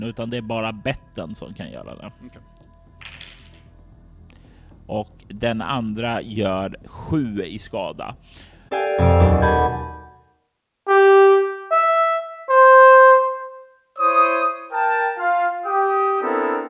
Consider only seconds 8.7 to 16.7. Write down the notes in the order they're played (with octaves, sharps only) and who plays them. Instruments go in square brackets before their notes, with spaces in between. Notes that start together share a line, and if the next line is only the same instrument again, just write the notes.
[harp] G4 A4 D5 F5 G5 G#5
F2 B2 F5 E6 D7
D#1 D#2 F#3 A4 D6
F#5 G#5 A5 B5 G6 G#6
[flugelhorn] G4
E5
C5
[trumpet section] E4 C5 C#5 D#6
A#4 G5 A5
F4 F5
G4 G5 D#6
B3 C4 D4 E4 A4 A#4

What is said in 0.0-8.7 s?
utan det är bara betten som kan göra det. Okej. Och den andra gör sju i skada.